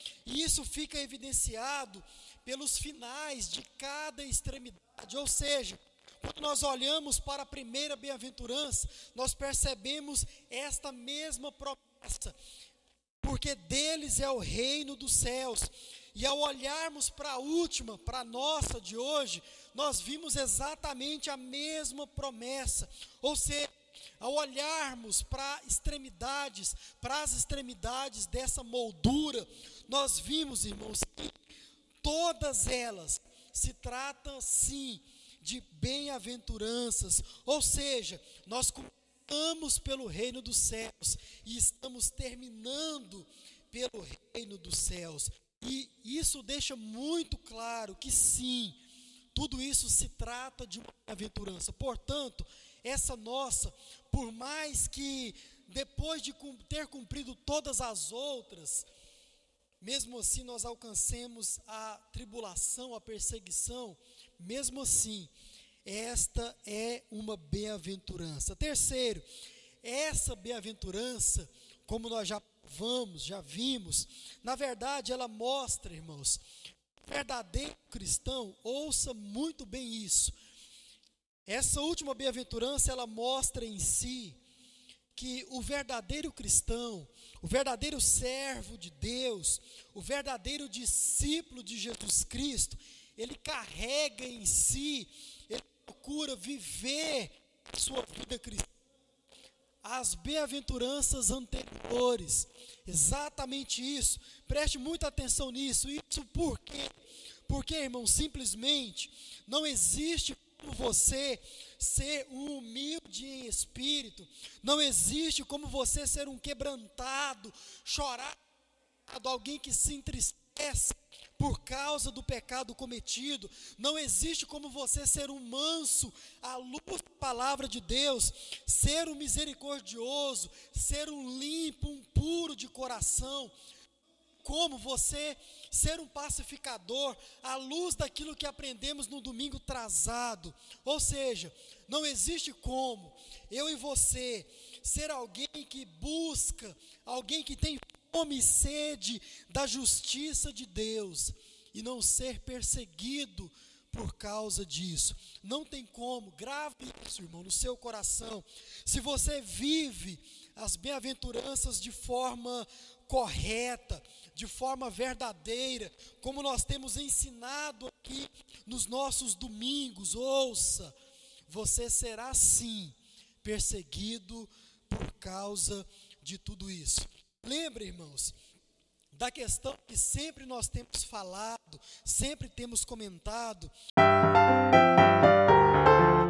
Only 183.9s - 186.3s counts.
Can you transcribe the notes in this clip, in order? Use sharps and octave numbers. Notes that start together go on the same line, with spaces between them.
G2 E5 G5
G2
F5 A5
C4
F3 E5 G5
G2 E5 G5
G2 D5 F5
D2 G4 A#4
D2
A4 C5
F3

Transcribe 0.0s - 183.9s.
e isso fica evidenciado pelos finais de cada extremidade, ou seja, quando nós olhamos para a primeira bem-aventurança, nós percebemos esta mesma promessa, porque deles é o reino dos céus. E ao olharmos para a última, para a nossa de hoje, nós vimos exatamente a mesma promessa. Ou seja, ao olharmos para extremidades, para as extremidades dessa moldura, nós vimos, irmãos, que todas elas se tratam sim de bem-aventuranças, ou seja, nós começamos pelo reino dos céus e estamos terminando pelo reino dos céus. E isso deixa muito claro que sim, tudo isso se trata de uma aventurança. Portanto, essa nossa, por mais que depois de ter cumprido todas as outras, mesmo assim nós alcancemos a tribulação, a perseguição, mesmo assim, esta é uma bem-aventurança. Terceiro, essa bem-aventurança, como nós já vamos, já vimos, na verdade ela mostra, irmãos, verdadeiro cristão, ouça muito bem isso. Essa última bem-aventurança, ela mostra em si que o verdadeiro cristão, o verdadeiro servo de Deus, o verdadeiro discípulo de Jesus Cristo, ele carrega em si, ele procura viver sua vida cristã as bem-aventuranças anteriores. Exatamente isso. Preste muita atenção nisso. Isso por quê? Porque, irmão, simplesmente não existe como você ser um humilde em espírito, não existe como você ser um quebrantado, chorar, alguém que se entristece por causa do pecado cometido. Não existe como você ser um manso à luz da palavra de Deus, ser um misericordioso, ser um limpo, um puro de coração. Como você ser um pacificador à luz daquilo que aprendemos no domingo trazado. Ou seja, não existe como eu e você ser alguém que busca, alguém que tem fome e sede da justiça de Deus e não ser perseguido por causa disso. Não tem como, grave isso, irmão, no seu coração. Se você vive as bem-aventuranças de forma correta, de forma verdadeira, como nós temos ensinado aqui nos nossos domingos, ouça, você será sim perseguido por causa de tudo isso. Lembre, irmãos, da questão que sempre nós temos falado, sempre temos comentado,